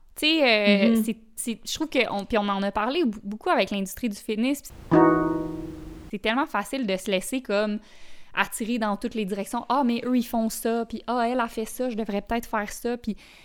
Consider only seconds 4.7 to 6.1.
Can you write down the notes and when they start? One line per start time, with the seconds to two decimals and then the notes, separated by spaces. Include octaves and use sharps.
4.92 E3 D#4 F#4